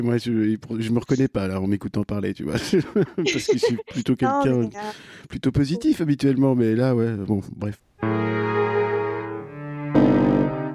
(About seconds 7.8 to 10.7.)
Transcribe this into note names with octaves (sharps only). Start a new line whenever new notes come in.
A2 F#3 G#4 A#4
D3
G1 C3 D#4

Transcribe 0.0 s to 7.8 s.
Moi, je, je me reconnais pas là en m'écoutant parler, tu vois, parce que je suis plutôt quelqu'un euh, plutôt positif habituellement, mais là, ouais, bon, bref.